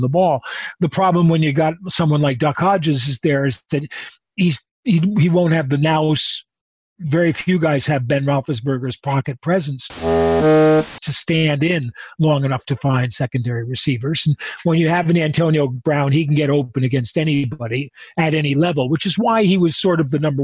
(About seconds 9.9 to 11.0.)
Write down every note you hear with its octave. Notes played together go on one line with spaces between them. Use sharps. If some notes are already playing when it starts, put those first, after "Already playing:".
E2
D#3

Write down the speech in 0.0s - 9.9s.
the ball. The problem when you got someone like Duck Hodges is there is that he's he, he won't have the nous. Very few guys have Ben Roethlisberger's pocket presence